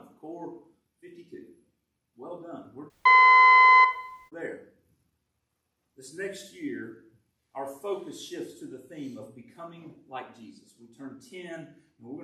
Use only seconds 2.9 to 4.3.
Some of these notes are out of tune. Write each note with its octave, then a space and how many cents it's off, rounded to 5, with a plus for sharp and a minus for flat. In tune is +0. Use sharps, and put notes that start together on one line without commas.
C6 -40